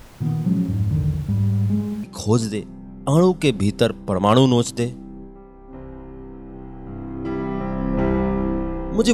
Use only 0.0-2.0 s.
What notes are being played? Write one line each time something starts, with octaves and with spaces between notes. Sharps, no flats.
A#2 D#3 B3
F3 F#3 G#3 C#4
D1 F2 G#2
E1 A#1 D3 D#3
G#2 G3
G#3